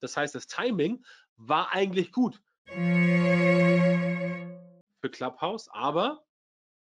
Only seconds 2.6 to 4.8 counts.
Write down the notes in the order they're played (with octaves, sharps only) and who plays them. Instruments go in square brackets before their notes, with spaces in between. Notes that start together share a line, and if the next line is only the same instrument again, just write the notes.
[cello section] F3 C#5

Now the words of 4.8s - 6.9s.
für Clubhouse, aber